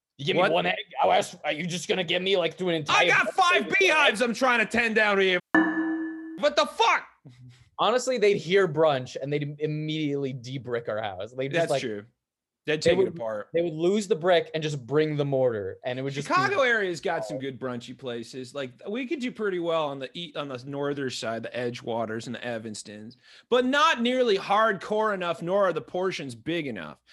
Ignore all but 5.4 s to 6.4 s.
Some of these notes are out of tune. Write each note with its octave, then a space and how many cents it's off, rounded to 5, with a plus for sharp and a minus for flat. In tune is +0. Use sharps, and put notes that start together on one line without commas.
E4 -40